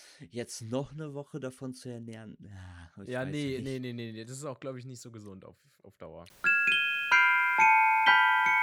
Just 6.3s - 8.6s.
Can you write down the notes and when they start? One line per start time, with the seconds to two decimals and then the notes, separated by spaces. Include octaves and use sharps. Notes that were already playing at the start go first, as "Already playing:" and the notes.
6.44 F6 G#6 E7
6.67 D#7 G7
7.12 B5 F6 G6 C7 D7
7.58 A5 C#7 D#7
8.06 G#5 B5 F6 G6 B6 G7
8.46 C#7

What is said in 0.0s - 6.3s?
jetzt noch eine Woche davon zu ernähren. ah, Ja, nee, nee, nee, nee, nee. Das ist auch, glaube ich, nicht so gesund auf, auf Dauer.